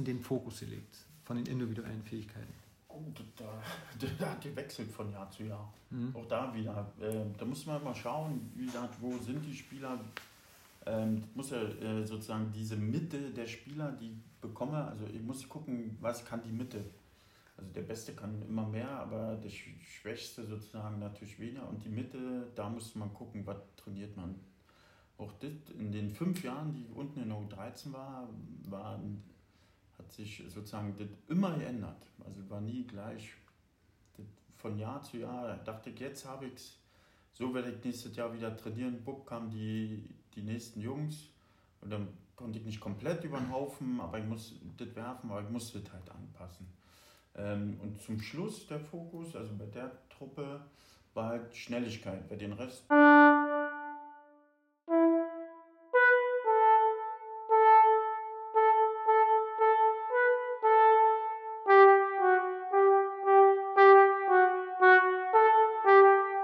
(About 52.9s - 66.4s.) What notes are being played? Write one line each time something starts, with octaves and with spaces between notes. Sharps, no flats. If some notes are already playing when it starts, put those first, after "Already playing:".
Already playing: D4
E4
B4
A4
A4
A4
A4
A4
B4
A4
G4
F#4
G4
G4
G4
F#4
F#4
A4
G4